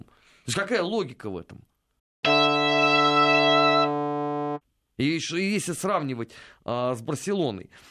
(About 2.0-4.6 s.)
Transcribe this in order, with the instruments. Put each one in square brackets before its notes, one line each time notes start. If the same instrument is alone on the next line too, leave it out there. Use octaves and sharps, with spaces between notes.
[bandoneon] D3 [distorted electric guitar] E5